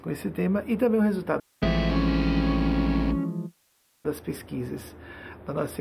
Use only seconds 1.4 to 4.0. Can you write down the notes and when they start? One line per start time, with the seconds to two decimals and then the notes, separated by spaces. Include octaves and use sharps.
1.63 A1 E3 F3 G#3 A3 C4 E5
1.90 C#4